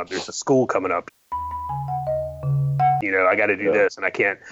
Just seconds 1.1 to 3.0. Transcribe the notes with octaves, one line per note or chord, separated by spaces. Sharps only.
D#2 B5
B5
C#3 G#5
F#5
D#2 D#5
C#3
F#5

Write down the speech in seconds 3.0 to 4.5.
You know, I got to do Yeah. this, and I can't.